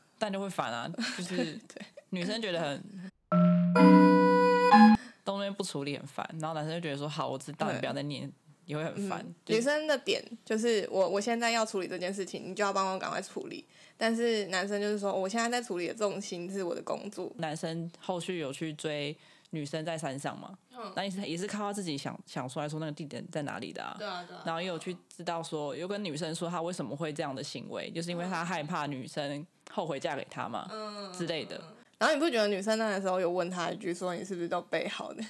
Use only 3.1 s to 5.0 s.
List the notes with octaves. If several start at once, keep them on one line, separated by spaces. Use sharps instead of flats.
F3
F#3 C4 D4 B4
A3 G#5 C6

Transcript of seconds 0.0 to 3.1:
但就会烦啊，就是对女生觉得很